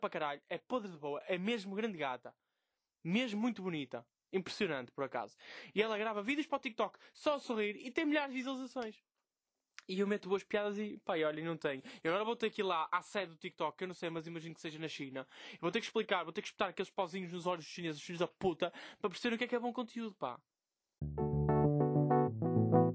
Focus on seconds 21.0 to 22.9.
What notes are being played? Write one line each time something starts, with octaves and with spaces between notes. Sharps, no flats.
D2
D3 A3 F#4 A4
D2
D3 A3 F#4 A4
D3
B3 F#4 A4
D3
B3 F#4 A4
A2
E3 B3 F#4
A2
E3 B3 F#4